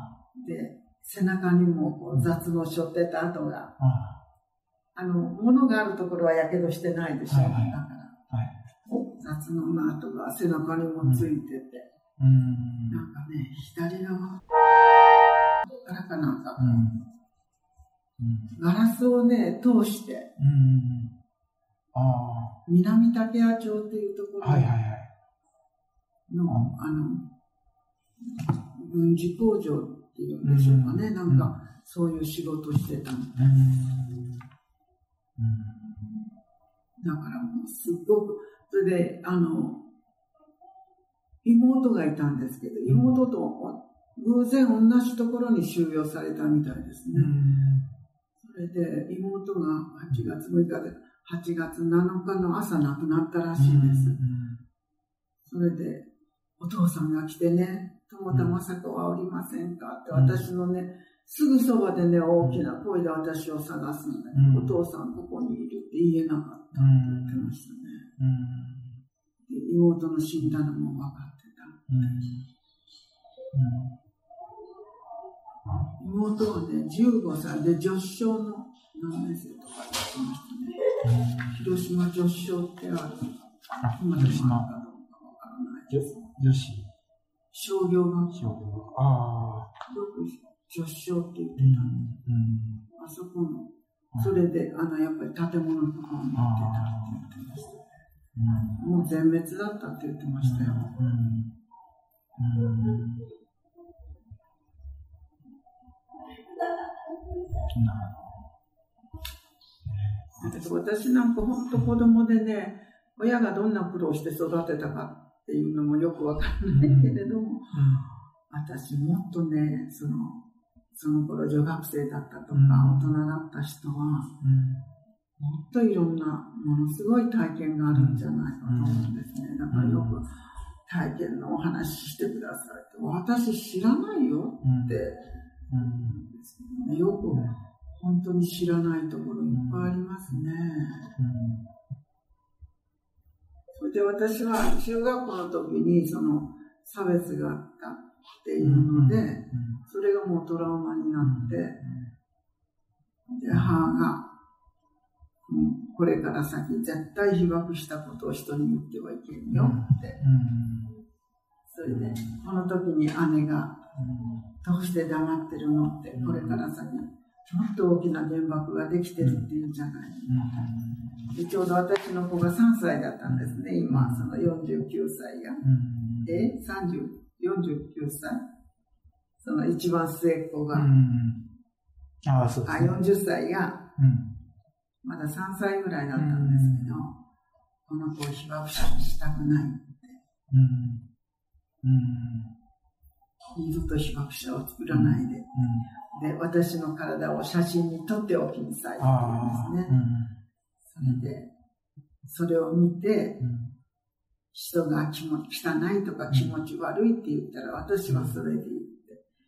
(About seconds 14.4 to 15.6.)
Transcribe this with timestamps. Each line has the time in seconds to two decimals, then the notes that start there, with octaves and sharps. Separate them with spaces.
14.52 A#4 D#5 F5 G5 A5 A#5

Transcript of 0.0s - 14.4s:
で、背中にもこう雑の背負ってた跡が、あの、物があるところはやけどしてないでしょ。だから、雑の跡が背中にもついてて、なんかね、左側